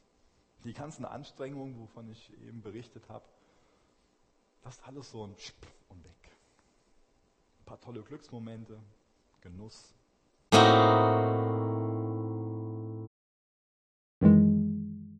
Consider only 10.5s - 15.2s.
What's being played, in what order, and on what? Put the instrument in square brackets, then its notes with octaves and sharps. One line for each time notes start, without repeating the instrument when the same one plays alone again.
[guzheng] A2 A#3 C4 D#4 E4 F#4
[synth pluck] F#2 D#3 E3 G#3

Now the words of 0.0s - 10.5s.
Die ganzen Anstrengungen, wovon ich eben berichtet habe, das ist alles so ein Schip und weg. Ein paar tolle Glücksmomente, Genuss,